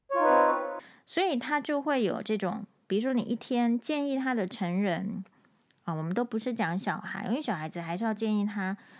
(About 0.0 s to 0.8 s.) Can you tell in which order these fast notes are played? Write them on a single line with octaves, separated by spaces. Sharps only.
C#5 F4 D#4 B4 C4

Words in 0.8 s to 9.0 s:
所以他就会有这种，比如说你一天建议他的成人啊，我们都不是讲小孩，因为小孩子还是要建议他